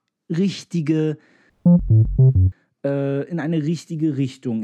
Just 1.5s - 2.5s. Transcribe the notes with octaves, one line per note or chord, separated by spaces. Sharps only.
F3
F1
A2
F#1
C3
F#2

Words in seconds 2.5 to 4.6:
äh, in eine richtige Richtung.